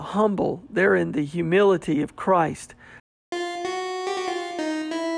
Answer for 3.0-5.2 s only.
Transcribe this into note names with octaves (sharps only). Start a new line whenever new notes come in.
F4
F#4
G4
F#4
F4
D#4
E4